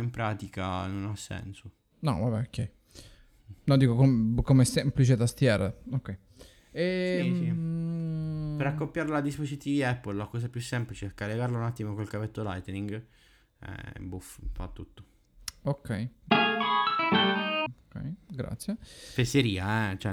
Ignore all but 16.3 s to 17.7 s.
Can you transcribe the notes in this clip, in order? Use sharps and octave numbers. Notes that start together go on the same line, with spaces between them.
A3 G#4 F5 G#5
G#4 B5 C#6
E6
E4
G3 A3 A4 G5 F#6
D#4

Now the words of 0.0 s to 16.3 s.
in pratica non ha senso. No, vabbè, ok. No, dico com- come semplice tastiera. Ok. E, Sì, sì. mm, Per accoppiarla a dispositivi Apple, la cosa più semplice è caricarlo un attimo col cavetto Lightning. Eh, buff, fa tutto. Ok,